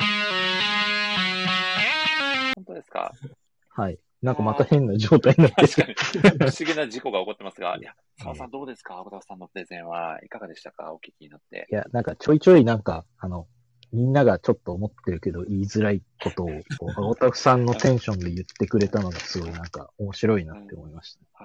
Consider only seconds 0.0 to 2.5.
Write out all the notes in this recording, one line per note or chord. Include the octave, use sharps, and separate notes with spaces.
G#3
F#3
G#3
F#3
F#3
G#3
D#4
D#4
C#4
C4